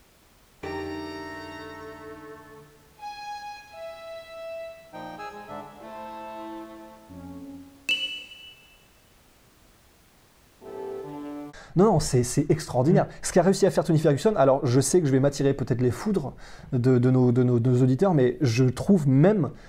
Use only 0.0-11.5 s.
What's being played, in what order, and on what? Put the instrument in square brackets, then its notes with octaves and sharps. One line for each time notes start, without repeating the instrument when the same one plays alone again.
[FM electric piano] F2 D#4 [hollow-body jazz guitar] D3 G4 A#4 [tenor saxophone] A3 [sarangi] A#5
[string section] G#5
E5
[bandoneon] A#2 F3 D#4 G5
G#4 G#5 E6
G#3
G#2 D3 D4 E5
[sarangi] A3 [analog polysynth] E4 C5
[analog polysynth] F2 C#4
[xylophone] E7 F#7
[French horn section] F#2 A2 A3 B3 G4 A4
D3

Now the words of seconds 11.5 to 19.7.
Non, non, c'est c'est extraordinaire. Ce qu'a réussi à faire Tony Ferguson, alors je sais que je vais m'attirer peut-être les foudres de, de nos, de, nos, de nos auditeurs, mais je trouve même